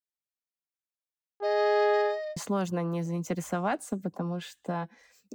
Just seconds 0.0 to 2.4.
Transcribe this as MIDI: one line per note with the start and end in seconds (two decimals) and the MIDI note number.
1.43 2.15 68
1.43 2.31 75